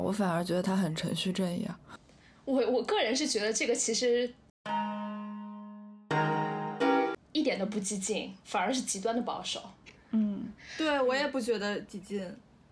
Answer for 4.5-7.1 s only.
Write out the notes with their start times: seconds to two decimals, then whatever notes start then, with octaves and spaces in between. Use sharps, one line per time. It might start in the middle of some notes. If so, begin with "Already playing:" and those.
4.66 G#3 A#5
6.11 D#3 F#3 G#3 A#4 A#5
6.80 C#4 E4 G4 A#4 B4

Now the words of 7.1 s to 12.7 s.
一点都不激进，反而是极端的保守。嗯，对我也不觉得激进，